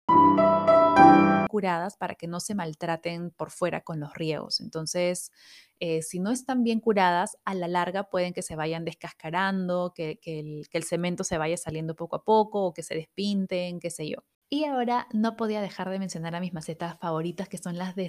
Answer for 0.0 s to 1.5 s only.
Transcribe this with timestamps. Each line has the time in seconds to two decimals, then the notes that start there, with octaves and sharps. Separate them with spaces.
0.09 G2 E3 B5
0.38 E5
0.67 E5
0.96 G2 E3 G5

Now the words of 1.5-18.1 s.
curadas para que no se maltraten por fuera con los riegos. Entonces, eh, si no están bien curadas, a la larga pueden que se vayan descascarando, que, el, que el cemento se vaya saliendo poco a poco o que se despinten, qué sé yo. Y ahora no podía dejar de mencionar a mis macetas favoritas, que son las de